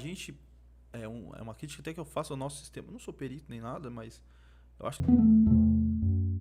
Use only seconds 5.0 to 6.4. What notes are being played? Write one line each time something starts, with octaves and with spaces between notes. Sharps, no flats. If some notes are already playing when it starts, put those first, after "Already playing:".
Already playing: E2 C3
B3
A3
E2 C3 A3
F#2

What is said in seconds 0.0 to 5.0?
gente. É, um- é uma crítica até que eu faço ao nosso sistema. Eu não sou perito nem nada, mas eu acho